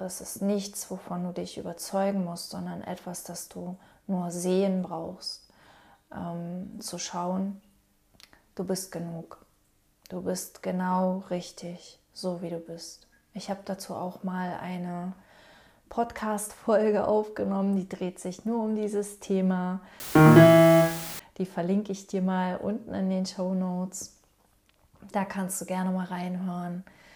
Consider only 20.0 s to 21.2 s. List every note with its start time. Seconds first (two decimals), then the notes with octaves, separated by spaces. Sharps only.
20.15 D#3
20.26 A#2
20.36 E3